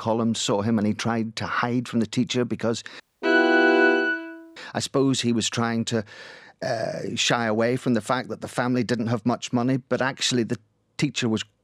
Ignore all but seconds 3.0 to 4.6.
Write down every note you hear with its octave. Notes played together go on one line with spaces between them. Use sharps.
B3 E4 F4 G4 F#6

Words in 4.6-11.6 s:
I suppose he was trying to uh, shy away from the fact that the family didn't have much money. But actually, the teacher was